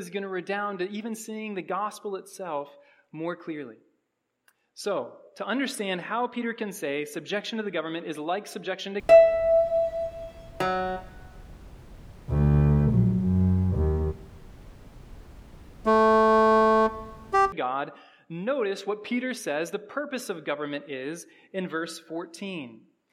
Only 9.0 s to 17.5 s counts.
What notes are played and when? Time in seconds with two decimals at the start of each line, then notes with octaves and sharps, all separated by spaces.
9.09 E5
10.60 F#3
12.29 D2 A3
12.91 A#1 F#3
13.20 F#2
13.75 D#2
15.86 A3
17.33 G4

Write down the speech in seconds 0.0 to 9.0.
is going to redound to even seeing the gospel itself more clearly. So, to understand how Peter can say subjection to the government is like subjection to